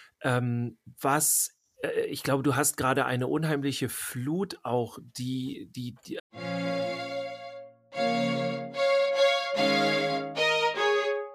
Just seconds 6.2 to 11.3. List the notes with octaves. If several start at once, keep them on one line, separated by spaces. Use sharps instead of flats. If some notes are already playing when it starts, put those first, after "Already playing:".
A#2 F3 C#4 C#5 F5
C#3 F3 A#3 C#5 F5
C#5 F5
C#5 F5
D#3 G#3 C#4 C#5 F5
A#4 D#5
G#4 C#5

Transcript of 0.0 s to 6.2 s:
ähm, was äh, ich glaube, du hast gerade eine unheimliche Flut auch, die, die, die,